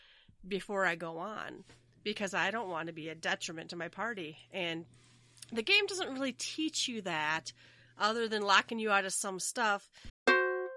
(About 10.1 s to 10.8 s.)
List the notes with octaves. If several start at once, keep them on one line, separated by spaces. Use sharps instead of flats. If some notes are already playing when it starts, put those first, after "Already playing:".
F#4 C5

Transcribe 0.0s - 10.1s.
before I go on because I don't want to be a detriment to my party. And the game doesn't really teach you that other than locking you out of some stuff,